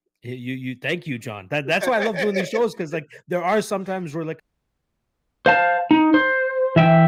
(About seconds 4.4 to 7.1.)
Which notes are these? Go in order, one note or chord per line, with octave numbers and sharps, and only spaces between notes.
C5 F5 A5
D#4
C5
E3 E5 G5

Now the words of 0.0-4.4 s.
You you thank you, John. That that's why I love doing these shows because like there are sometimes where like